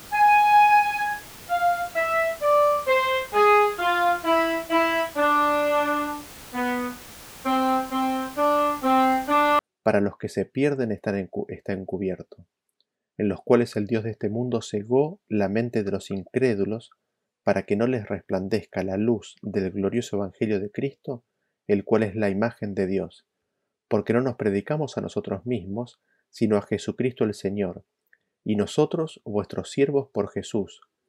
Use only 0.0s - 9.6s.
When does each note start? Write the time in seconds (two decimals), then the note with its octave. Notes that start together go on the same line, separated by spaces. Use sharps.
0.12 G#5
1.49 F5
1.96 E5
2.41 D5
2.87 C5
3.33 G#4
3.79 F4
4.24 E4
4.70 E4
5.16 D4
6.53 B3
7.45 C4
7.92 C4
8.37 D4
8.83 C4
9.29 D4